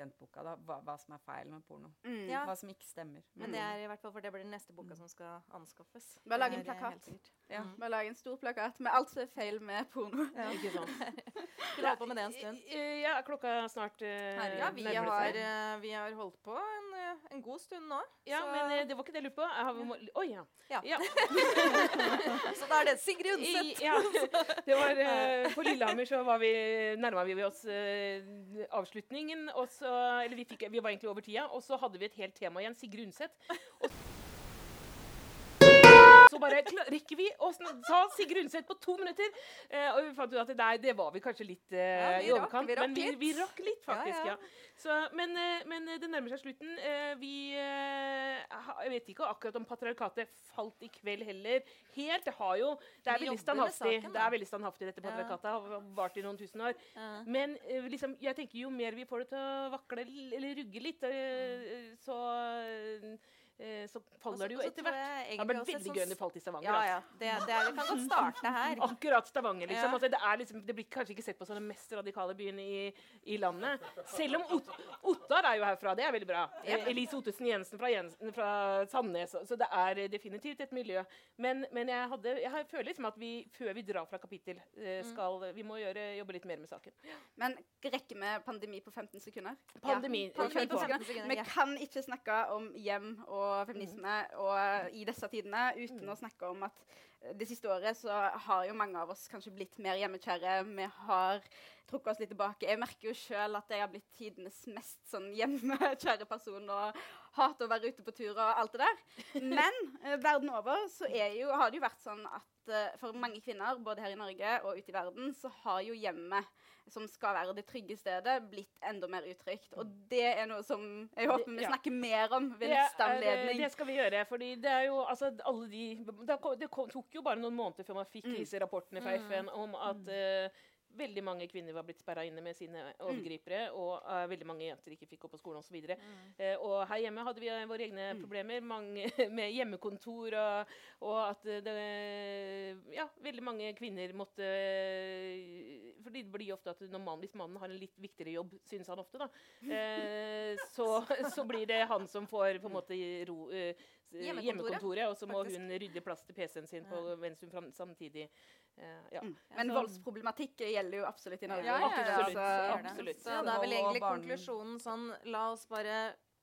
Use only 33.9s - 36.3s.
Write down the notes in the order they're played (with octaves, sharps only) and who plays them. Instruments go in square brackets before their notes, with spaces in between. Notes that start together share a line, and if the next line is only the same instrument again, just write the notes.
[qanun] C#5
[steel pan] A#4 [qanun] B4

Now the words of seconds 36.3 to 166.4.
så bare rekker vi å ta Sigrid Undset på to minutter. Og vi fant ut at nei, det var vi kanskje litt uh, i overkant. Vi men vi, vi, rakk litt, faktisk. ja. Så, men, uh, men, det nærmer seg slutten. Vi Jeg vet ikke akkurat om patriarkatet falt i kveld heller. Helt. Det har jo Det er veldig standhaftig. Det er veldig standhaftig, dette patriarkatet. Har vart i noen tusen år. Men liksom, jeg tenker jo mer vi får det til å vakle eller rugge litt, så Eh, så faller det jo etter hvert. Det hadde vært veldig gøy om det falt i Stavanger. Ja, ja. Det, det, er, det, kan godt starte her. Akkurat Stavanger, liksom. Ja. Altså, det, liksom, det, blir kanskje ikke sett på som den mest radikale byen i, i landet. Selv om Ot Ottar er jo herfra. Det er veldig bra. Ja. Elise Ottesen Jensen fra, Jensen fra, Sandnes. Så det er definitivt et miljø. Men, men jeg, hadde, jeg, føler liksom at vi, før vi drar fra kapittel, eh, mm. skal Vi må gjøre, jobbe litt mer med saken. Men rekker vi pandemi på 15 sekunder? Pandemi. Ja. pandemi på 15 sekunder. Vi kan ikke snakke om hjem og feminisme og i disse tidene, uten å snakke om at det siste året så har jo mange av oss kanskje blitt mer hjemmekjære. Vi har trukket oss litt tilbake. Jeg merker jo sjøl at jeg har blitt tidenes mest sånn hjemmekjære person og hater å være ute på tur og alt det der. Men eh, verden over så jo, har det jo vært sånn at uh, for mange kvinner, både her i Norge og ute i verden, så har jo hjemmet, som skal være det trygge stedet, blitt enda mer utrygt. Og det er noe som jeg håper vi snakker mer om ved neste anledning. Det skal vi gjøre. fordi det er jo altså alle de Det, det tok jo bare noen måneder før man fikk mm. disse rapportene fra mm. FN om at uh, veldig mange kvinner var blitt sperra inne med sine overgripere, mm. og uh, veldig mange jenter ikke fikk gå på skolen osv. Mm. uh, og her hjemme hadde vi uh, våre egne mm. problemer mange, med hjemmekontor, og, og at det Ja, veldig mange kvinner måtte fordi det blir ofte at man, Hvis mannen har en litt viktigere jobb, synes han ofte, da, så, så, blir det han som får på en måte ro, hjemmekontoret, hjemmekontoret og så må faktisk. hun rydde plass til PC-en sin på, mens hun samtidig ja. Mm. Men så, voldsproblematikk gjelder jo absolutt i Norge. Ja, ja, absolutt. absolutt. Så, da er vel egentlig konklusjonen sånn La oss bare